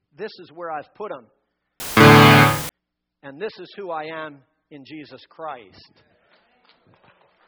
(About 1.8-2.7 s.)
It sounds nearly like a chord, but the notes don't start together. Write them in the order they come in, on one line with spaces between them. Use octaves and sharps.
A2 D3 E2